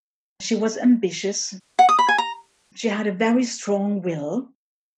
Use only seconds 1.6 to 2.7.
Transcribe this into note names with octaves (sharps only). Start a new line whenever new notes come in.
F#5
D#6
B5
G#5
A#5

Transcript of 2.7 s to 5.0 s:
She had a very strong will.